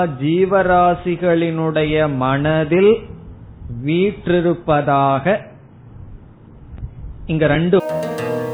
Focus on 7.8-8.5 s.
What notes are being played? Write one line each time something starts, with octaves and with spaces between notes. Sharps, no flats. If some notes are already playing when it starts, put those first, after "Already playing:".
Already playing: B3 D#4
E2
A#3
B2